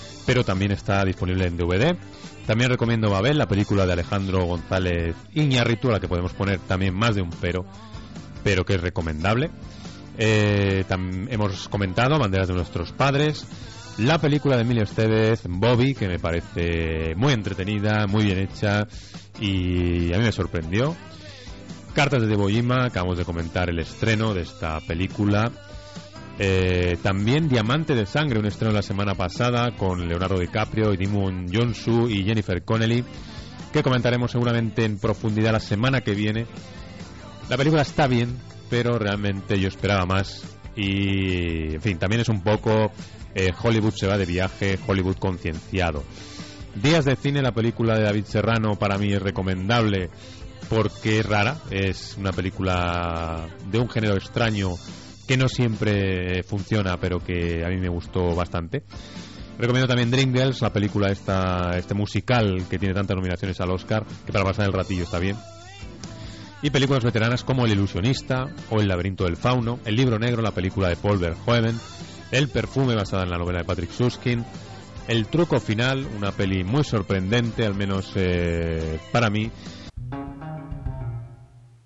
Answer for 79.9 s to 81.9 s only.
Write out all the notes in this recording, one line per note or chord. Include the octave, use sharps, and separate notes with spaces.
B2
C#3
D3
D#3
C#3
C#3
C3
A#2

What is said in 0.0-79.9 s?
pero también está disponible en DVD. También recomiendo Babel, la película de Alejandro González Iñárritu, a la que podemos poner también más de un pero, pero que es recomendable. Eh, hemos comentado Banderas de nuestros padres, la película de Emilio Estevez, Bobby, que me parece muy entretenida, muy bien hecha y a mí me sorprendió. Cartas de Iwo Jima, acabamos de comentar el estreno de esta película. Eh, también Diamante de Sangre, un estreno la semana pasada con Leonardo DiCaprio, y Dimon Jonsu y Jennifer Connelly, que comentaremos seguramente en profundidad la semana que viene. La película está bien, pero realmente yo esperaba más. Y, en fin, también es un poco eh, Hollywood se va de viaje, Hollywood concienciado. Días de cine, la película de David Serrano para mí es recomendable porque es rara, es una película de un género extraño que no siempre funciona, pero que a mí me gustó bastante. Recomiendo también Dreamgirls, la película esta, este musical que tiene tantas nominaciones al Oscar, que para pasar el ratillo está bien. Y películas veteranas como El ilusionista o El laberinto del fauno, El libro negro, la película de Paul Verhoeven, El perfume basada en la novela de Patrick Suskin, El truco final, una peli muy sorprendente, al menos eh, para mí.